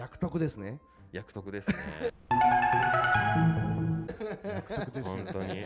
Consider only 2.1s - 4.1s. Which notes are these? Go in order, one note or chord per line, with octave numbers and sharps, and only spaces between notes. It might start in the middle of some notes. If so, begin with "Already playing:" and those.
B2 A5
F#5
G#5
A5
B2 G#5
F#5
E5
F#5
A2 G#5
E3
A2
E3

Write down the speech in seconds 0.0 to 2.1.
役得ですね役得ですね。